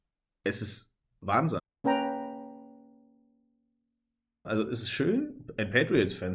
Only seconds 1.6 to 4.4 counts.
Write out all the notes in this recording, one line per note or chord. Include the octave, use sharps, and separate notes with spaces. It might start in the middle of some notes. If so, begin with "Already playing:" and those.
A#3 C#4 B4 G5 A#5